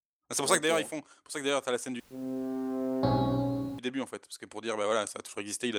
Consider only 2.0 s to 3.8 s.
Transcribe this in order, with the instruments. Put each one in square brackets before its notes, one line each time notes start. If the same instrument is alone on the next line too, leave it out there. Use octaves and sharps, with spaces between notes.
[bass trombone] C3
[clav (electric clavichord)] B1 G#2 F#5 [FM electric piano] C#4